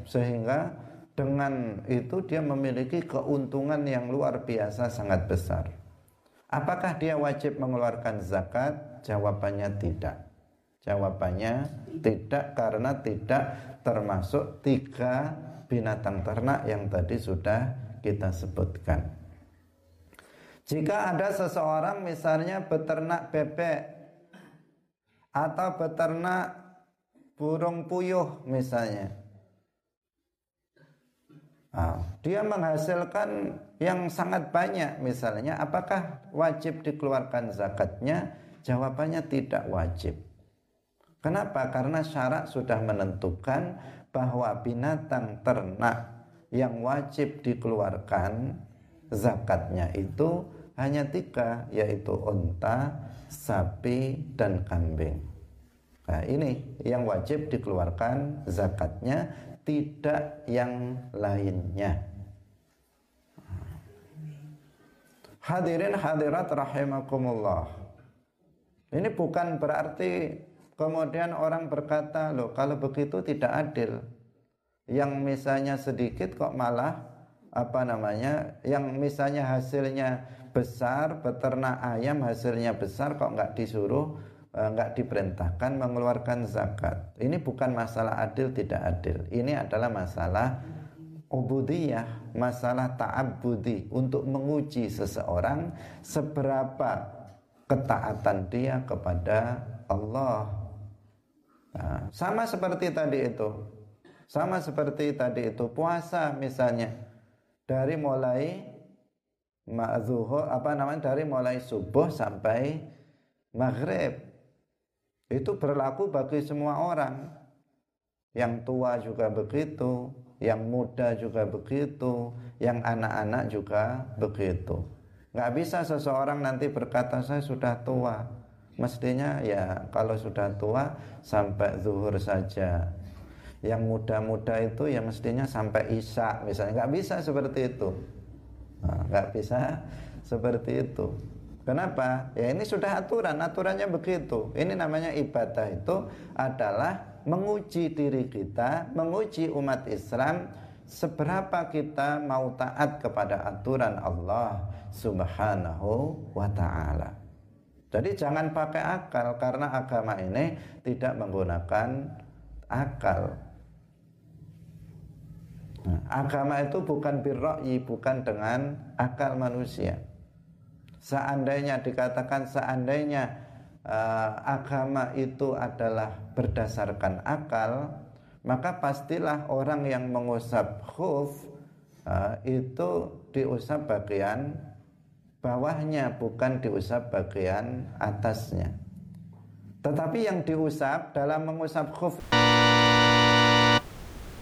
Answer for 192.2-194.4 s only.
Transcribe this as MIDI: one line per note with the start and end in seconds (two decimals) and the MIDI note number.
192.32 193.77 46
192.32 193.77 62
192.32 193.77 71
192.32 193.77 78
192.32 193.77 82